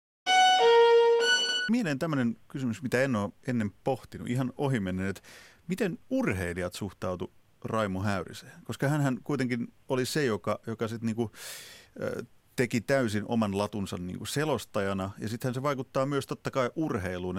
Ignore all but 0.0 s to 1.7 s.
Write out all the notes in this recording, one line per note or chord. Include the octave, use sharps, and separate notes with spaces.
F#5
A#4
F#6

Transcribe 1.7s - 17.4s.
mieleen tämmöinen kysymys, mitä en ole ennen pohtinut, ihan ohimennen, että miten urheilijat suhtautu Raimo Häyriseen? Koska hän kuitenkin oli se, joka, joka sitten niinku, teki täysin oman latunsa niin kuin selostajana. Ja sittenhän se vaikuttaa myös totta kai urheiluun.